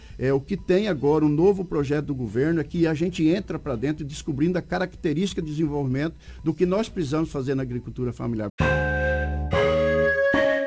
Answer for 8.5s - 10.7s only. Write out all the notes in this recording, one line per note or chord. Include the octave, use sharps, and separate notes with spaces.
D2 D3 G#3 C5
D#2 G#4 C#5
C#4 D#5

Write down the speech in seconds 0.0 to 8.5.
É, o que tem agora um novo projeto do governo é que a gente entra para dentro descobrindo a característica de desenvolvimento do que nós precisamos fazer na agricultura familiar.